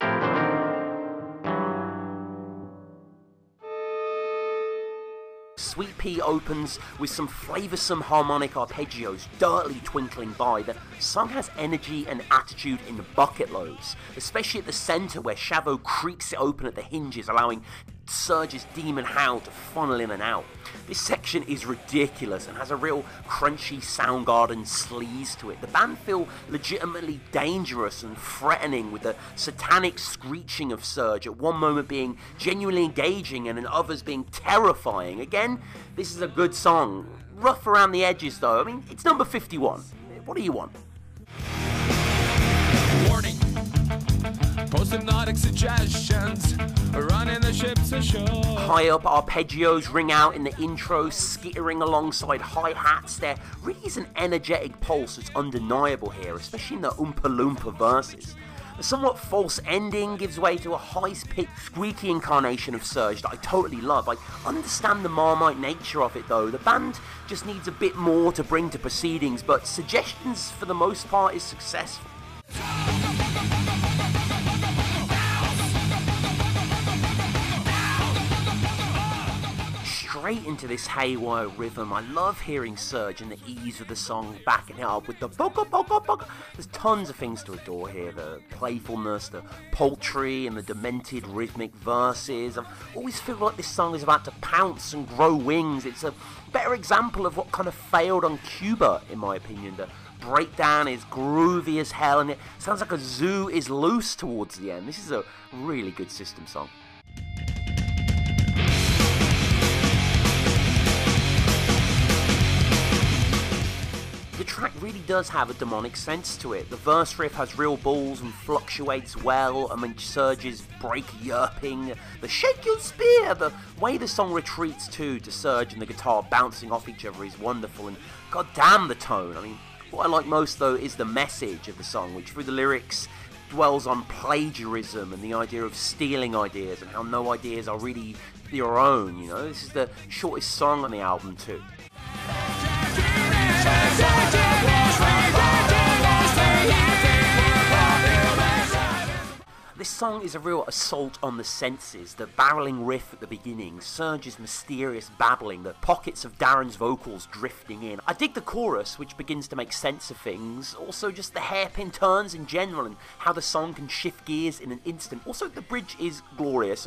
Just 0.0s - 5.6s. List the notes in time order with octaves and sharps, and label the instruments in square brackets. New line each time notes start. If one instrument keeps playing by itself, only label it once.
[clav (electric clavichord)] A2 F3 C4 E4 G4 A#4
A#2 D3 E3 F#3 C4 C5
D3 D#3 C4 A#4
G2 E3 F#3
[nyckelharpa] A4 D#5